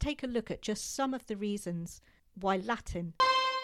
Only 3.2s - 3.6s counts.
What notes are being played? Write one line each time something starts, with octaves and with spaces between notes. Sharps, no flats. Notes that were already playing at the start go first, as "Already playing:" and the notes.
Already playing: C5 C6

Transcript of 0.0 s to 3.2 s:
take a look at just some of the reasons why Latin